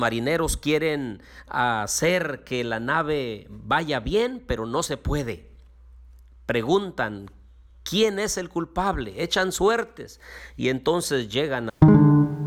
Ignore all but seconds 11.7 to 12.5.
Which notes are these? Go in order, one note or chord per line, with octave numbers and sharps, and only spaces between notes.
D#3
G#3
D3